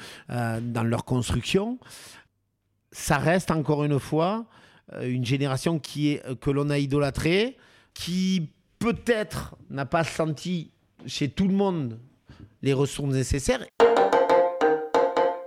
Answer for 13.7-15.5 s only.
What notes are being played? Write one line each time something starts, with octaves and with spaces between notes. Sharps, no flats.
A#3
G3
F3
F3
D#3
F3
F3